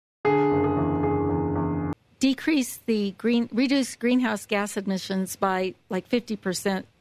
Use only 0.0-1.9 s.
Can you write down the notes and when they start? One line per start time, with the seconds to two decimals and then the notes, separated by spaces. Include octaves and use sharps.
0.25 D3 G#4
0.51 F#1
0.64 G#4
0.77 E2
1.03 F#1 G#4
1.29 E2
1.56 E2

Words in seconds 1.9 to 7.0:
decrease the green, reduce greenhouse gas emissions by like 50%